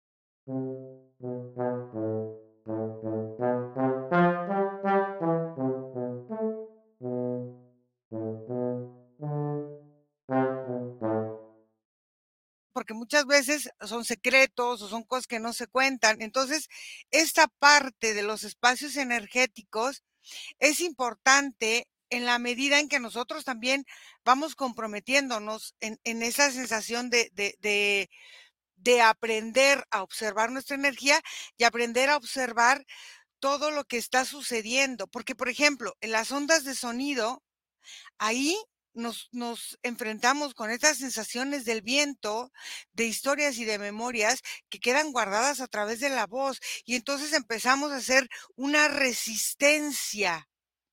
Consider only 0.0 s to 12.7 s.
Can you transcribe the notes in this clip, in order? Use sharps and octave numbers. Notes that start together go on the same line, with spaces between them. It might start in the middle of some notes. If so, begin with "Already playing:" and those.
C3
B2
B2
A2
A2
A2
B2
C3
F3
G3
G3
E3
C3
B2
A3
B2
A2
B2
D3
C3
B2
A2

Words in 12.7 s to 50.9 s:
Porque muchas veces son secretos o son cosas que no se cuentan. Entonces, esta parte de los espacios energéticos es importante en la medida en que nosotros también vamos comprometiéndonos en, esa sensación de, de, de aprender a observar nuestra energía y aprender a observar todo lo que está sucediendo. Porque, por ejemplo, en las ondas de sonido, ahí nos, nos, enfrentamos con estas sensaciones del viento, de historias y de memorias que quedan guardadas a través de la voz. Y entonces empezamos a hacer una resistencia